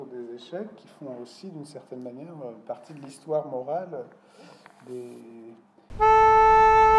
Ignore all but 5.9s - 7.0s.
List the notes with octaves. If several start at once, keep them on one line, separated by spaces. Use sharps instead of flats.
A4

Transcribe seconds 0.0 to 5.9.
ou des échecs qui font aussi d'une certaine manière euh, partie de l'histoire morale des,